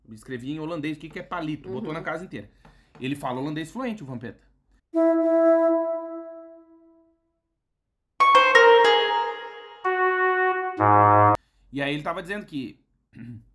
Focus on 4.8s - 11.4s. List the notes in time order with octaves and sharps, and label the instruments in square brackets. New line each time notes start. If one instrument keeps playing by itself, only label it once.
[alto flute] E4
E4
[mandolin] C#6
C5
A#4
G#4
[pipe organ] F#4
G#2